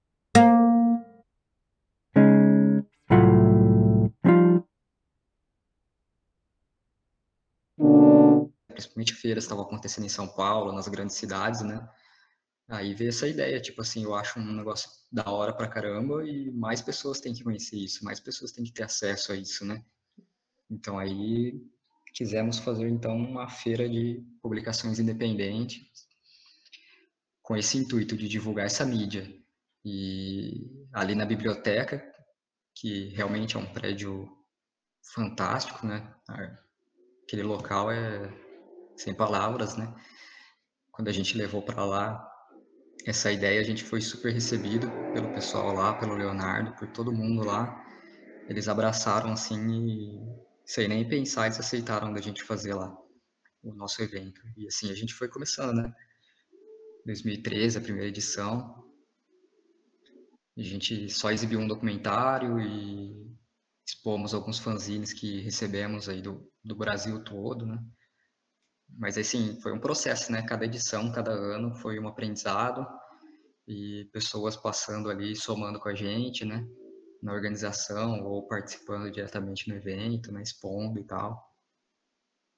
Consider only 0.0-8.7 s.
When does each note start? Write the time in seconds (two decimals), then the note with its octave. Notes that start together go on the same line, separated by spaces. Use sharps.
0.35 A#3
2.16 C#3 G#3 C#4 D#4
3.10 C2 A2 F#3 A3 F4 F#5
4.24 F3 G3 C4 D4 D#4 F4
7.81 B2 D3 A#3 C#4 D4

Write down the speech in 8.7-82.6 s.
Principalmente feiras estavam acontecendo em São Paulo, nas grandes cidades, né? Aí veio essa ideia, tipo assim, eu acho um negócio da hora pra caramba e mais pessoas têm que conhecer isso, mais pessoas têm que ter acesso a isso, né? Então aí quisemos fazer então uma feira de publicações independentes com esse intuito de divulgar essa mídia. E ali na biblioteca, que realmente é um prédio fantástico, né? Aquele local é sem palavras, né? Quando a gente levou para lá essa ideia, a gente foi super recebido pelo pessoal lá, pelo Leonardo, por todo mundo lá. Eles abraçaram assim e sem nem pensar, eles aceitaram da gente fazer lá o nosso evento. E assim a gente foi começando, né? 2013, a primeira edição. A gente só exibiu um documentário e expomos alguns fanzines que recebemos aí do, do Brasil todo, né? Mas assim, foi um processo, né? Cada edição, cada ano foi um aprendizado e pessoas passando ali, somando com a gente, né? Na organização ou participando diretamente no evento, né, expondo e tal.